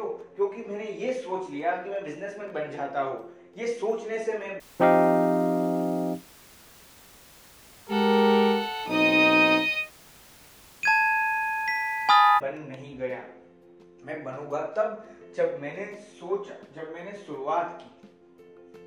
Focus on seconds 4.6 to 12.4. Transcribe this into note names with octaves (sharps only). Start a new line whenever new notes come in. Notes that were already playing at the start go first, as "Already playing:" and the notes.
F3 C4 D#4 G4 D#5 F5
G#3 G4 A4 A#4 F#5
B1 C4 D#4 D#5 D#6
A5 G#6 D#7
B6
G#5 B5 D#6 F6 A6